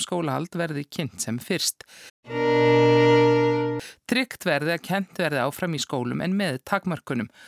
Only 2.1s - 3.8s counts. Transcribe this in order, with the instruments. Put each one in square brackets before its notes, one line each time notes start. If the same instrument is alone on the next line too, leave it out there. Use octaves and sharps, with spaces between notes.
[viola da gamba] B2 D4 A#4